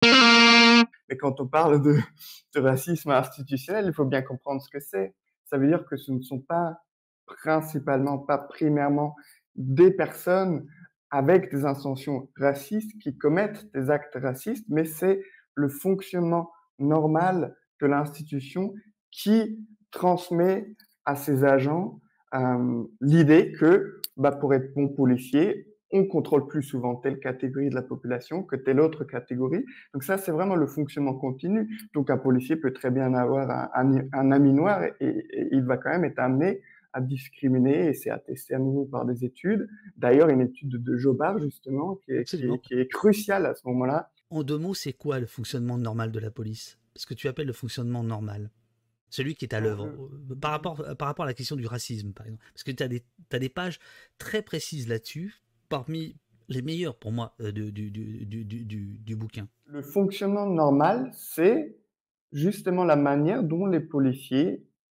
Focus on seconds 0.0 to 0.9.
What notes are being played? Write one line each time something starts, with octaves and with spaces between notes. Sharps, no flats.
A#3
C4
A#3